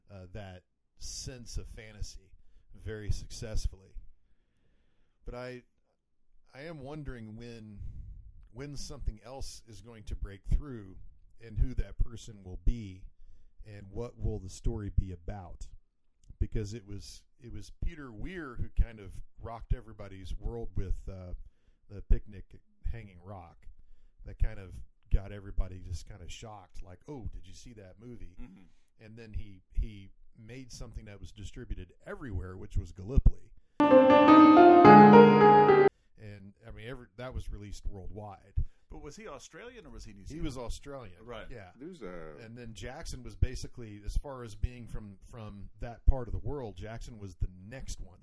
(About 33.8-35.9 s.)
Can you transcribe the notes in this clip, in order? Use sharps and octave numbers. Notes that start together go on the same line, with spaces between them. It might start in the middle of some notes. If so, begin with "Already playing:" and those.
Already playing: D4
C4
D4
D#4
F4
D3 G#3 G#4
A#4
G#4
G4